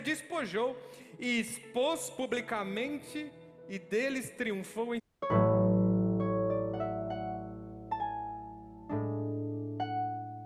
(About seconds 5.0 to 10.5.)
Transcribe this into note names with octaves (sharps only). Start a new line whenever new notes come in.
C#5
A1 A2 F#3 A3 B4
C#5
D5
F#5
E5
F#5
A5
G#5
A2 G#3 D4
F#5